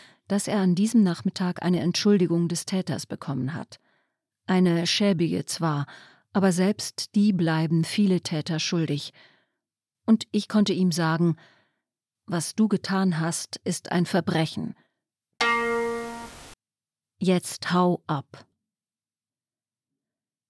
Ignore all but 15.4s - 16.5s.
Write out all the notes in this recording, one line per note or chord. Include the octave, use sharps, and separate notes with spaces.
A#3